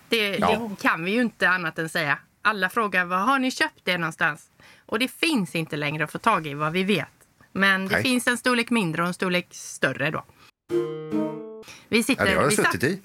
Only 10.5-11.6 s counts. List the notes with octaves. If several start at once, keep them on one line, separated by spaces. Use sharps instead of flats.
D#3 F4
A3 D#4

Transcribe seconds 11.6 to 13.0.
Vi sitter, Ja, det har vi suttit i.